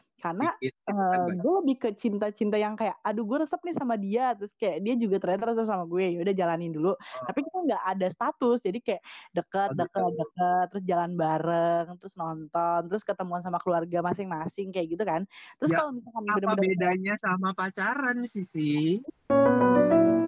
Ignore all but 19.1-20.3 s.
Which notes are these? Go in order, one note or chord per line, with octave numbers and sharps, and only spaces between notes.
A#2 C#4 C#5
A#2 B3 B4
F#3 B3 B4
F#3 D4 D5
A#2 E4 E5
A#2